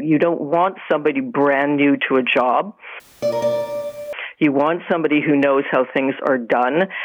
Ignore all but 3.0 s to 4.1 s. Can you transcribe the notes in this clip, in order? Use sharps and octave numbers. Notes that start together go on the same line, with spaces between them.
D5
A#4
D5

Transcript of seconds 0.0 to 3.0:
You don't want somebody brand new to a job.